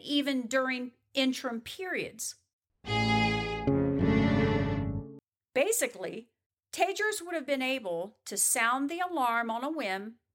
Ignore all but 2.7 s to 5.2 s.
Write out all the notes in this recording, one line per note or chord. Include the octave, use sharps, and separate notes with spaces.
A1 G#4
F2 C#3
G#1 F#2 C#3 G#3 A3 D4